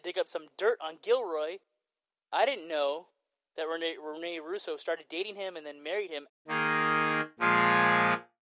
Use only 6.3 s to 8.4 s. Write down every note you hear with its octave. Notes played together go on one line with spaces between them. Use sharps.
D#3 A#3 D#4 G#4
A#2 F3 G#3 F4 G#4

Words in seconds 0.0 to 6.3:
dig up some dirt on Gilroy, I didn't know that Rene, Rene Russo started dating him and then married him